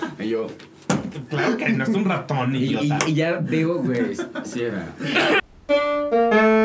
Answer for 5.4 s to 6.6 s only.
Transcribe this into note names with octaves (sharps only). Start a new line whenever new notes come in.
D4
A#3
A3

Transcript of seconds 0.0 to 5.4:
Y yo, Claro que no es un ratón, y, y- y ya veo, güey, sí era.